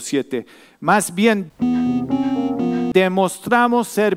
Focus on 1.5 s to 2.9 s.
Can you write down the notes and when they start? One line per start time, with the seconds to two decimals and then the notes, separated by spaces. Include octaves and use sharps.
1.61 E2 B3
1.86 C3
2.10 C4 C#4
2.35 A#3
2.59 F3 B3